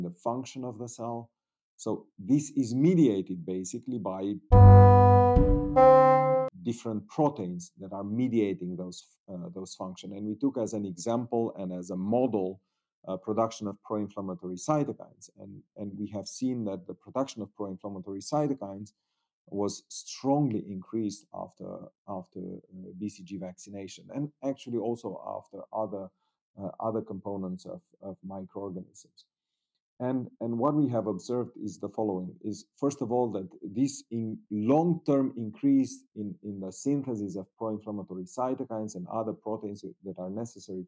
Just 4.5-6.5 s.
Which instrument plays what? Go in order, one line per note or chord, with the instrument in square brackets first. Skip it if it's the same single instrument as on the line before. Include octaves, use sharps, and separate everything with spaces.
[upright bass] G2 [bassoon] B3
[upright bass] D3
[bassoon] C4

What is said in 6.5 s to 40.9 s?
different proteins that are mediating those uh, those function. And we took as an example and as a model uh, production of pro-inflammatory cytokines. And, and we have seen that the production of pro-inflammatory cytokines was strongly increased after after uh, BCG vaccination, and actually also after other uh, other components of, of microorganisms. And and what we have observed is the following: is first of all that this in long-term increase in, in the synthesis of pro-inflammatory cytokines and other proteins that are necessary